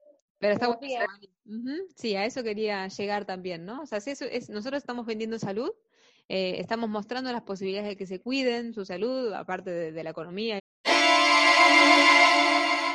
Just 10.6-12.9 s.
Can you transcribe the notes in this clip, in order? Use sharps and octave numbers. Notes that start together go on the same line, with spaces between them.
D4 E4 F4 F5 C#7